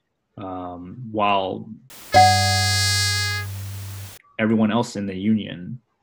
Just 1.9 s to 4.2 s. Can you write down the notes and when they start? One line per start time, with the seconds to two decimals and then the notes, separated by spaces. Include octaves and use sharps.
2.14 G2 G#4 D5 F#5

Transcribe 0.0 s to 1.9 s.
um, while